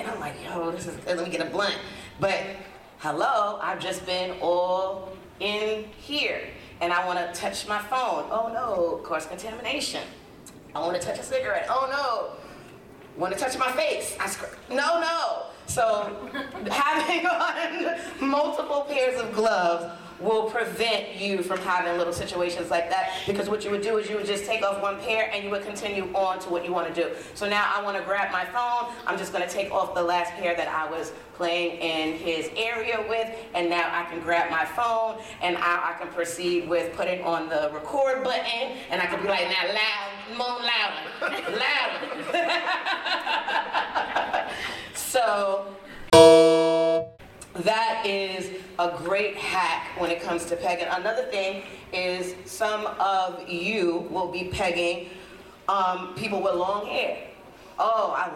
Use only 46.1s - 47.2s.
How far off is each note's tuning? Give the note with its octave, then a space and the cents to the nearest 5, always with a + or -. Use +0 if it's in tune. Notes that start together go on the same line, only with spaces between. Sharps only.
E3 +0 A#4 +45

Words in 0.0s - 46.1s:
and I'm like, yo, this is, let me get a blunt. But hello, I've just been all in here and I want to touch my phone. Oh no, cross contamination. I want to touch a cigarette. Oh no, want to touch my face. I sc- no, no. So having on multiple pairs of gloves will prevent you from having little situations like that because what you would do is you would just take off one pair and you would continue on to what you want to do. So now I want to grab my phone. I'm just going to take off the last pair that I was playing in his area with and now I can grab my phone and now I can proceed with putting on the record button and I can be like now loud, more louder, louder. so